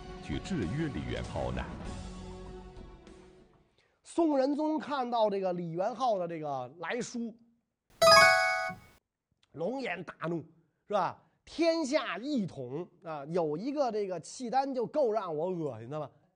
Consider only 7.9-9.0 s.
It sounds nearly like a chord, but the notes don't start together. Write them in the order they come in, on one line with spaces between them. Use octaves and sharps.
E5 D#6 G#5 C#6 F#5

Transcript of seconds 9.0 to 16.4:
龙颜大怒，是吧？天下一统啊，有一个这个契丹就够让我恶心的了，